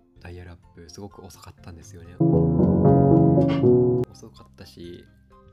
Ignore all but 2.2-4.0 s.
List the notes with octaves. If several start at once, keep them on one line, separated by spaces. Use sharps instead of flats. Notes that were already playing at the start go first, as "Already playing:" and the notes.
Already playing: C#3 E3
E2
F#1
C#3
E3
C#4
B2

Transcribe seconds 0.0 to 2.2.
うダイヤルアップすごく遅かったんですよね。